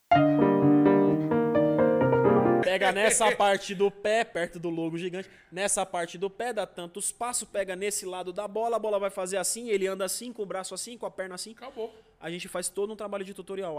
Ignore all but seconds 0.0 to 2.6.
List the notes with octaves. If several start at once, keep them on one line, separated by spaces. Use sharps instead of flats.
F5
D3 D#5
G3 A#3
D3
G3 A#3
D#3
A#3
D#3 D5
A#3 C5
C3 A#4
A#4
G3 A#3 G#4
G4
F4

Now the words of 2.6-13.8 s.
Pega nessa parte do pé, perto do logo gigante. Nessa parte do pé, dá tanto espaço. Pega nesse lado da bola, a bola vai fazer assim. Ele anda assim, com o braço assim, com a perna assim. Acabou. A gente faz todo um trabalho de tutorial.